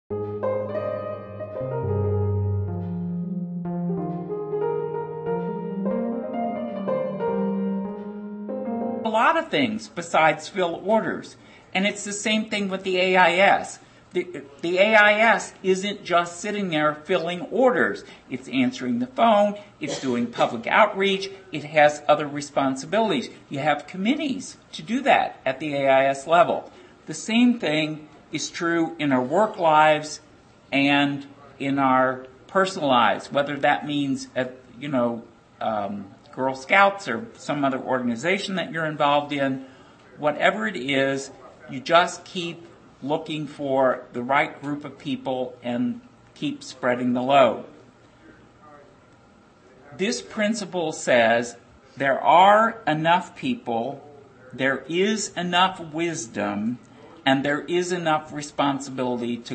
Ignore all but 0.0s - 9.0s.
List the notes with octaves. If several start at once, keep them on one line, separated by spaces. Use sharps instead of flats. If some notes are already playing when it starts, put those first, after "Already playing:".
G#2 G#4
C5
D5
D#5
D#5
C5
C3
A#4
G2 G4
G#4
G#4
F3
G3
F3
F3
G4
D#3 F4
G#4
G#4
A#4
A#4
F3 A#4
G#3
G3
C5
A#3 D5
C4
D#5
A#3 F5
G#3 D#5
A#3 D5
G3 D5
D#3 C5
G3
F3 A#4
G3
G#3
C4
A#3
C4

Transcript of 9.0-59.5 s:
lot of things besides fill orders. And it's the same thing with the AIS. The, the AIS isn't just sitting there filling orders. It's answering the phone, it's doing public outreach, it has other responsibilities. You have committees to do that at the AIS level. The same thing is true in our work lives and in our personal lives, whether that means, at, you know, um, Girl Scouts or some other organization that you're involved in, whatever it is, you just keep looking for the right group of people and keep spreading the load. This principle says there are enough people, there is enough wisdom, and there is enough responsibility to